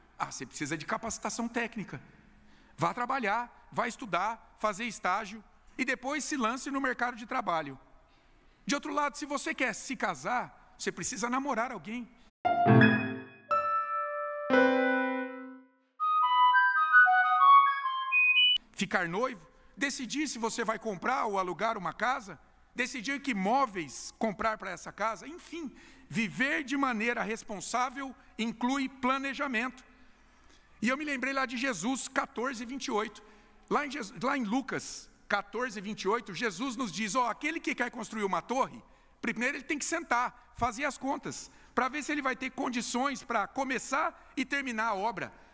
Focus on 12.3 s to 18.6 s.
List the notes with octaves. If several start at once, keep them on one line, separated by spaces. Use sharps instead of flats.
F5
A2 C3
G#6 D#7
D5 E6
C4 B4
D#6
B5
G6
D#6
F#6
F#5
D#6
C#6
G#6
C6
D#7
F#7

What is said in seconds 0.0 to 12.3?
ah, você precisa de capacitação técnica. Vá trabalhar, vá estudar, fazer estágio e depois se lance no mercado de trabalho. De outro lado, se você quer se casar, você precisa namorar alguém,